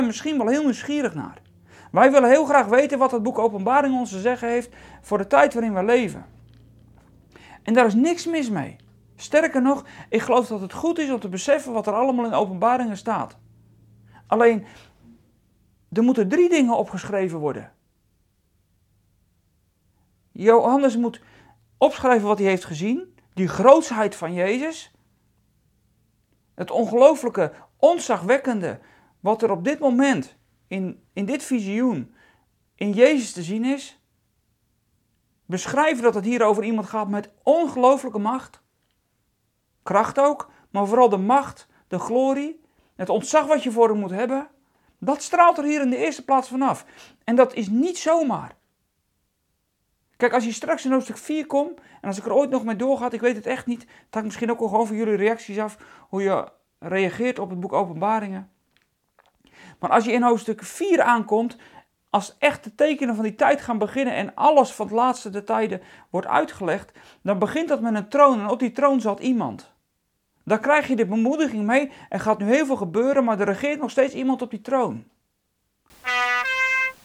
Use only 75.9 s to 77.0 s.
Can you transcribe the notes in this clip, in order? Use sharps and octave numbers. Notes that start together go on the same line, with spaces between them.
B3
C5